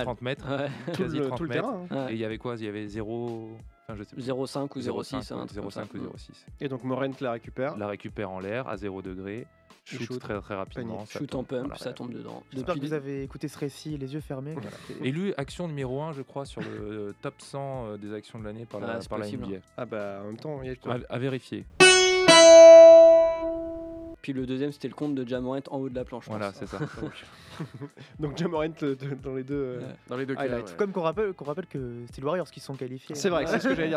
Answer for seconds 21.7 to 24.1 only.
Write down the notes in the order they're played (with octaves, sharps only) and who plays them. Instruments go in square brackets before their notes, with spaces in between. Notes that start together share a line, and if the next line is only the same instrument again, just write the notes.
[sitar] F#4
E4